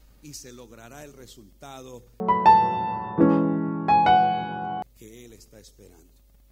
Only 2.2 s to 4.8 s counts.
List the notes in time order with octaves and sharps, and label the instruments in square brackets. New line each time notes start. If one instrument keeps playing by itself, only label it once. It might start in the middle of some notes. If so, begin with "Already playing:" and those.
Already playing: [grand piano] F#3 A3
B5
A5
E3 G#3 C#4
G#5
F#5